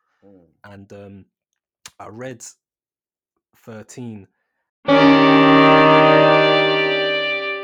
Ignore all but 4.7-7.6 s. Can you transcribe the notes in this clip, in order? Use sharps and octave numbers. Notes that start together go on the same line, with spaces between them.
D#3 C#4 D4 G4 D5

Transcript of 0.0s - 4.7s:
Mm, And um, I read thirteen,